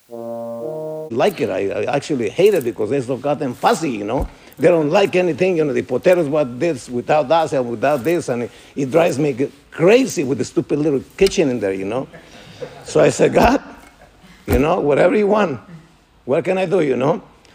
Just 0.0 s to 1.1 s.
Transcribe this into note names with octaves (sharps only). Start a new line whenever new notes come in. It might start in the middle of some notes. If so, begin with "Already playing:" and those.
A#2
D#3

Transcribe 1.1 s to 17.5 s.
like it. I, I actually hate it because they're so goddamn fussy, you know. They don't like anything, you know, the potatoes what this, without that and without this, and it, it drives me crazy with the stupid little kitchen in there, you know. So I said, God, you know, whatever you want. What can I do, you know?